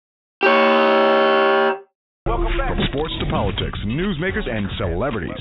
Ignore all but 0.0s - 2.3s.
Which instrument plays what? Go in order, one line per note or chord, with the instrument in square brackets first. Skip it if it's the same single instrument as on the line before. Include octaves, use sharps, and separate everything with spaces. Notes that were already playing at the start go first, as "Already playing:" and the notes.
[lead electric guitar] G4 C#5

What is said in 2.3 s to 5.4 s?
Welcome back. From sports to politics, newsmakers, and celebrities.